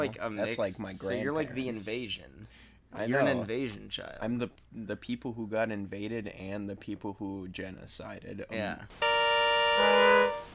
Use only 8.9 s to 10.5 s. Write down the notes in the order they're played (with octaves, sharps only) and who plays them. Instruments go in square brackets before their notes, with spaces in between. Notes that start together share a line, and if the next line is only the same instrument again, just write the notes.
[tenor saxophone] A#4 [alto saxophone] D5
[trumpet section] G#3 B4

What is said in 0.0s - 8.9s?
like a That's like my So you're like the invasion. I you're an invasion child. I'm the the people who got invaded and the people who genocided Yeah.